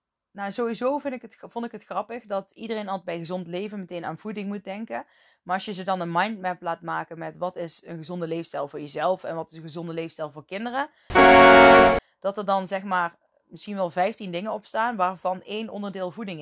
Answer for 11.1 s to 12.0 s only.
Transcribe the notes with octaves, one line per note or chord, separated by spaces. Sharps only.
F#3 A3 A#3 C#4 F#4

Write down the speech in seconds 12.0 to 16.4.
dat er dan zeg maar misschien wel 15 dingen op staan waarvan één onderdeel voeding